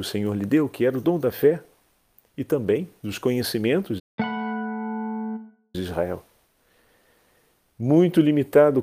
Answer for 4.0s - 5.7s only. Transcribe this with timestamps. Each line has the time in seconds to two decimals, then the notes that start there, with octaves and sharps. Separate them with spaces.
4.19 A3 F#5 B5